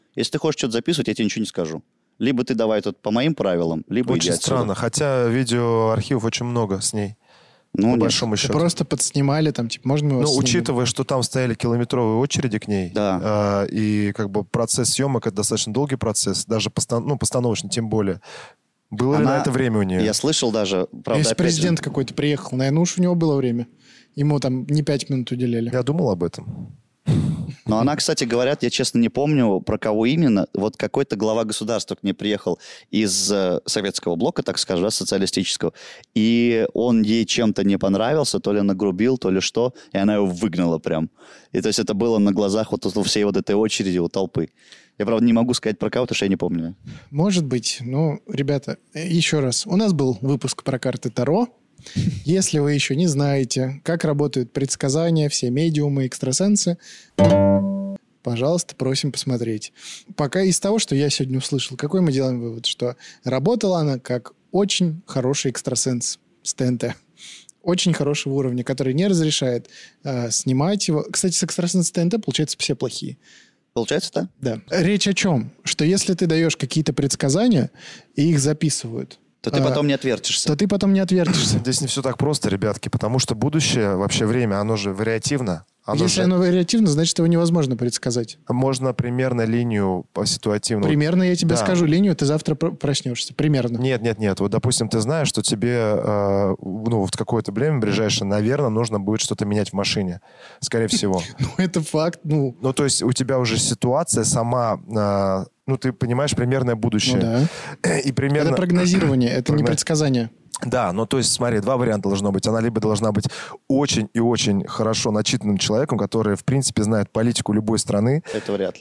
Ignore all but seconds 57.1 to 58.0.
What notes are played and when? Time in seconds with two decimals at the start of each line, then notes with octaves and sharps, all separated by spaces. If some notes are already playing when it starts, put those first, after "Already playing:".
57.19 G2
57.24 E3
57.30 G2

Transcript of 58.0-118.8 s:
пожалуйста, просим посмотреть. Пока из того, что я сегодня услышал, какой мы делаем вывод? Что работала она как очень хороший экстрасенс с ТНТ. Очень хорошего уровня, который не разрешает э, снимать его. Кстати, с экстрасенсом ТНТ, получается, все плохие. Получается, да? Да. Речь о чем? Что если ты даешь какие-то предсказания, и их записывают, То ты а, потом не отвертишься. то ты потом не отвертишься. Здесь не все так просто, ребятки, потому что будущее, вообще время, оно же вариативно. Оно Если же- оно вариативно, значит, его невозможно предсказать. Можно примерно линию по ситуативному... Примерно я тебе Да. скажу линию, ты завтра про- проснешься. Примерно. Нет, нет, нет. Вот, допустим, ты знаешь, что тебе э, ну, в какое-то время ближайшее, наверное, нужно будет что-то менять в машине. Скорее всего. Ну, это факт. Ну, Ну, то есть у тебя уже ситуация сама... э, ну, ты понимаешь примерное ну будущее. да. И примерно... Это прогнозирование, это не предсказание. Да, ну то есть, смотри, два варианта должно быть. Она либо должна быть очень и очень хорошо начитанным человеком, который, в принципе, знает политику любой страны, Это вряд